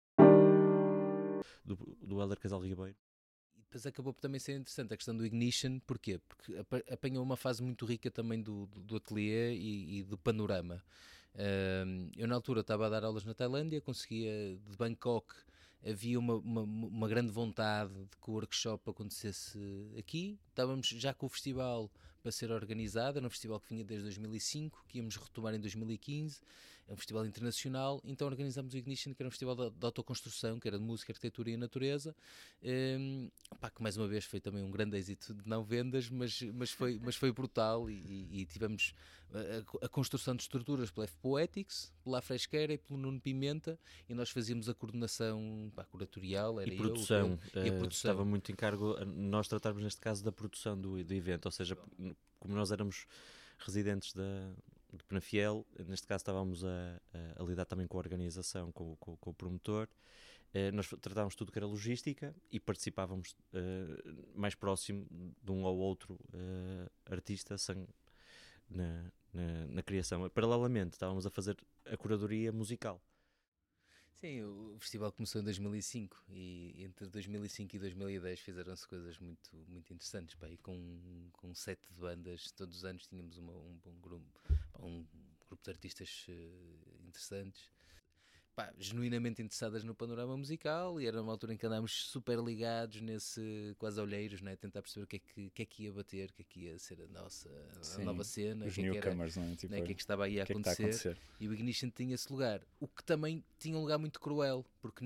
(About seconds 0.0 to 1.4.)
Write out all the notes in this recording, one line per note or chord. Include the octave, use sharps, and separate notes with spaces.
D#3 G3 D4